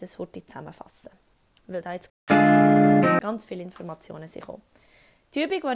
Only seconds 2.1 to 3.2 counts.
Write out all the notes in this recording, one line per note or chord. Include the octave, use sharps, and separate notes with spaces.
D3 G#3 D4 F4 G#4
F3 C4 D#4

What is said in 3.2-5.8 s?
ganz viele Informationen sind. Die Übung,